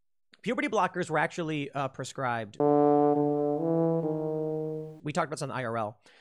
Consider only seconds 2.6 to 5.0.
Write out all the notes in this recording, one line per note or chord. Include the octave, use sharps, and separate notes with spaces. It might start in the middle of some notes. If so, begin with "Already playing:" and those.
Already playing: D3
D3
E3
D#3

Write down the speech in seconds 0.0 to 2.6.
puberty blockers were actually uh, prescribed.